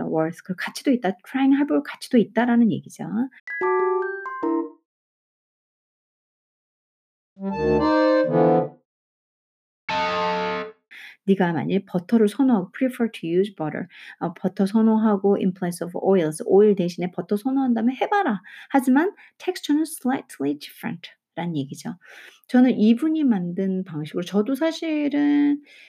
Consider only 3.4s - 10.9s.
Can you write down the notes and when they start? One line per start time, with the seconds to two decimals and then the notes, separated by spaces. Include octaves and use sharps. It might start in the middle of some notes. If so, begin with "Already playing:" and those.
3.47 G#6 B6
3.61 F#4 A5 D6
3.80 G4
4.02 G6
4.26 C6
4.43 D4 E4 A#4 A#5
7.39 G3
7.52 D2 D#3 A5
7.79 D#4 C5 D5
8.26 D3 E3 F3 B3
9.89 A4 D#5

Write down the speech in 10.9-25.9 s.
네가 만일 버터를 선호하고 prefer to use butter. 어 버터 선호하고 in place of oils. 오일 대신에 버터 선호한다면 해 봐라. 하지만 texture는 slightly different 라는 얘기죠. 저는 이분이 만든 방식으로 저도 사실은